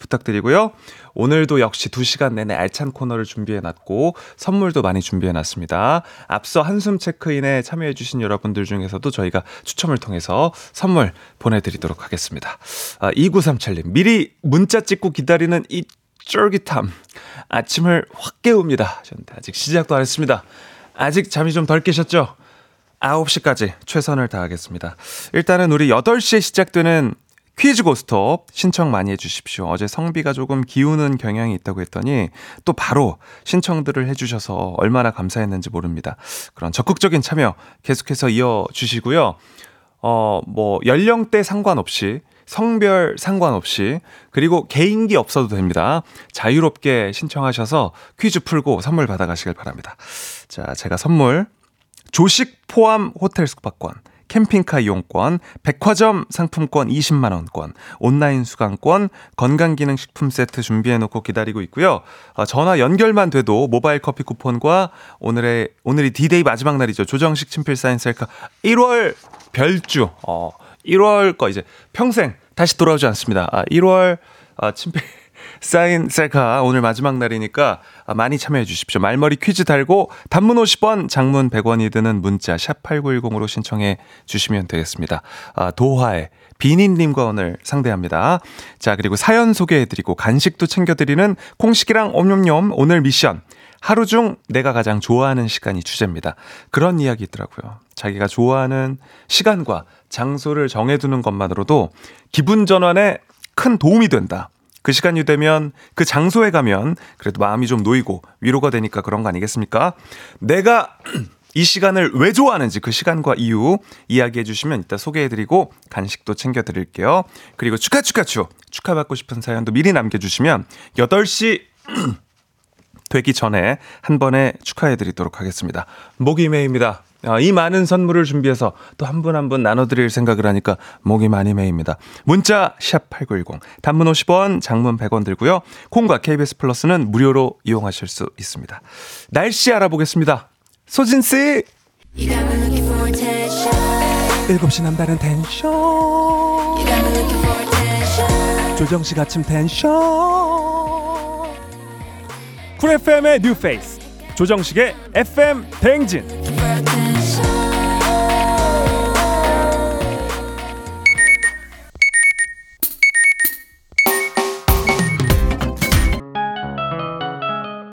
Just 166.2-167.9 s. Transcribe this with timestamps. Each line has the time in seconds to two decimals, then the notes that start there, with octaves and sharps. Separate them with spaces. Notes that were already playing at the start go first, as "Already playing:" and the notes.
Already playing: C#3
166.35 G#3 G#5
166.56 F#5
166.63 C#2
166.78 E5
166.91 E3
166.99 D#5
167.21 C#3 F#5
167.42 E5
167.49 G#3
167.64 D#5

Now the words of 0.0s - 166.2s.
부탁드리고요. 오늘도 역시 2시간 내내 알찬 코너를 준비해 놨고 선물도 많이 준비해 놨습니다. 앞서 한숨 체크인에 참여해 주신 여러분들 중에서도 저희가 추첨을 통해서 선물 보내 드리도록 하겠습니다. 아, 2937님 미리 문자 찍고 기다리는 이 쫄깃함. 아침을 확 깨웁니다. 아직 시작도 안 했습니다. 아직 잠이 좀덜 깨셨죠? 9시까지 최선을 다하겠습니다. 일단은 우리 8시에 시작되는 퀴즈 고스톱 신청 많이 해주십시오. 어제 성비가 조금 기우는 경향이 있다고 했더니 또 바로 신청들을 해주셔서 얼마나 감사했는지 모릅니다. 그런 적극적인 참여 계속해서 이어주시고요. 어, 뭐, 연령대 상관없이 성별 상관없이 그리고 개인기 없어도 됩니다. 자유롭게 신청하셔서 퀴즈 풀고 선물 받아가시길 바랍니다. 자, 제가 선물 조식 포함 호텔 숙박권 캠핑카 이용권, 백화점 상품권 20만 원권, 온라인 수강권, 건강기능식품 세트 준비해놓고 기다리고 있고요. 어, 전화 연결만 돼도 모바일 커피 쿠폰과 오늘의, 오늘이 디데이 마지막 날이죠. 조정식 친필 사인 셀카 1월 별주, 어, 1월 거 이제 평생 다시 돌아오지 않습니다. 아, 1월, 아, 친필, 사인 셀카 오늘 마지막 날이니까 많이 참여해 주십시오. 말머리 퀴즈 달고 단문 50원, 장문 100원이 드는 문자 샵 8910으로 신청해 주시면 되겠습니다. 아, 도화의 비니님과 오늘 상대합니다. 자, 그리고 사연 소개해드리고 간식도 챙겨드리는 콩식이랑 옴뇸뇸 오늘 미션. 하루 중 내가 가장 좋아하는 시간이 주제입니다. 그런 이야기 있더라고요. 자기가 좋아하는 시간과 장소를 정해두는 것만으로도 기분 전환에 큰 도움이 된다. 그 시간이 되면 그 장소에 가면 그래도 마음이 좀 놓이고 위로가 되니까 그런 거 아니겠습니까? 내가 이 시간을 왜 좋아하는지 그 시간과 이유 이야기해 주시면 이따 소개해 드리고 간식도 챙겨 드릴게요. 그리고 축하 축하 축 축하받고 싶은 사연도 미리 남겨 주시면 8시 되기 전에 한 번에 축하해 드리도록 하겠습니다. 목이 메입니다. 아, 이 많은 선물을 준비해서 또한분한분 나눠드릴 생각을 하니까 목이 많이 메입니다. 문자 샵8910 단문 50원 장문 100원 들고요. 콩과 KBS 플러스는 무료로 이용하실 수 있습니다. 날씨 알아보겠습니다. 소진 씨 7시 남다른 텐션 조정식 아침 텐션 쿨 FM의 뉴페이스 조정식의 FM 대행진